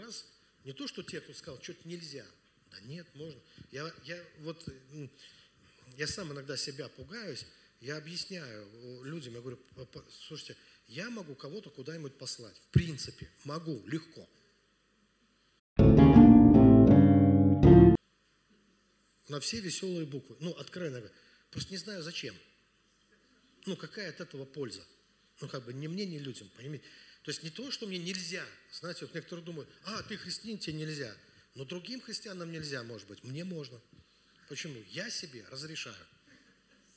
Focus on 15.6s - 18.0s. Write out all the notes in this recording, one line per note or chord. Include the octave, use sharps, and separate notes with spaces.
G#1 D2 A2
D#2 C#3
D#1 A1 A#3 D4
A1 A2 C3
G2 C#3
C#2 A2 F3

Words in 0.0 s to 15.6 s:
раз, не то, что те, кто сказал, что-то нельзя– да нет, можно. Я, я вот, я сам иногда себя пугаюсь, я объясняю людям, я говорю, слушайте, я могу кого-то куда-нибудь послать. В принципе, могу, легко.